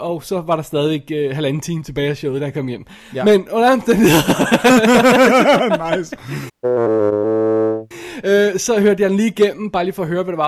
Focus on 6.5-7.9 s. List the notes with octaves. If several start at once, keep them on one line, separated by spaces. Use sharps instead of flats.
B2
A#2
A2
G#2
G#2
A2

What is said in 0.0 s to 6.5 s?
og så var der stadig øh, halvanden time tilbage af showet, da jeg kom hjem. Ja. Men under omstændigheder, nice.